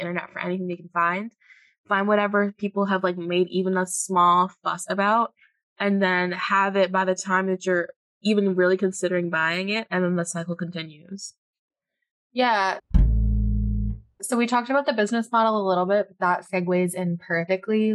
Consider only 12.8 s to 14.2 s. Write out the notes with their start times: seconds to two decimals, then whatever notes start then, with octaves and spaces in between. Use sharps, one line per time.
12.94 A1 G#3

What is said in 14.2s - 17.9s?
So we talked about the business model a little bit, but that segues in perfectly.